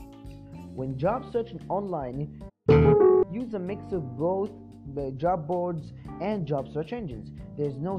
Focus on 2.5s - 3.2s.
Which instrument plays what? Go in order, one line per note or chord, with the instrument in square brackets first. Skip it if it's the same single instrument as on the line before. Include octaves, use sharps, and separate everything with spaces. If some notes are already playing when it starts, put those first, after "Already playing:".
[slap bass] E1 D#2 C#3 [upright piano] A4
[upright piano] G#4
F#4